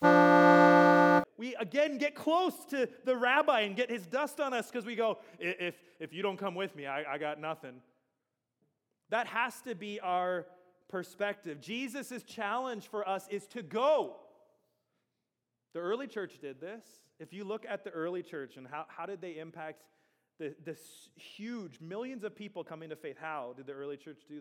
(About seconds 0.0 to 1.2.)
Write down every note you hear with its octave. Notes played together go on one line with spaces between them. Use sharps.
F3 D4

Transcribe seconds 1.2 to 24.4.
We again get close to the rabbi and get his dust on us because we go, if, if you don't come with me, I, I got nothing. That has to be our perspective. Jesus' challenge for us is to go. The early church did this. If you look at the early church and how, how did they impact the, this huge millions of people coming to faith, how did the early church do